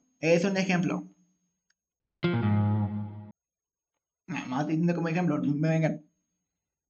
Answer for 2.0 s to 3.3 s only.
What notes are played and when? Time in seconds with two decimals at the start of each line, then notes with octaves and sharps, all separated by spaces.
2.24 F3
2.33 A#2
2.43 G#2